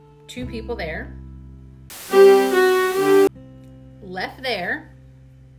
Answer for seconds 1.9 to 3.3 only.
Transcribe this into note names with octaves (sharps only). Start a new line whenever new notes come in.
G3 C4 G4
F#4
D3 G4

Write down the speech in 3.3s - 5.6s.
Left there.